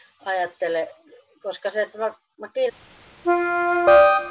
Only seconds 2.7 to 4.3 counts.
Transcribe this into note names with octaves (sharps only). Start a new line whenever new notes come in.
F4
D5 G5 D#6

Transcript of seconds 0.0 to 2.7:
ajattele, koska se, että mä, mä